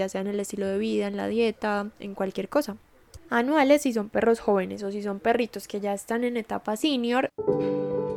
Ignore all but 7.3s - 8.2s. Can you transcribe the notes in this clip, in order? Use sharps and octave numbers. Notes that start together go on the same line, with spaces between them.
A4
D3 G3 G4 B4
B4
A4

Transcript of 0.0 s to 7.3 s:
ya sea en el estilo de vida, en la dieta, en cualquier cosa anuales si son perros jóvenes o si son perritos que ya están en etapa senior,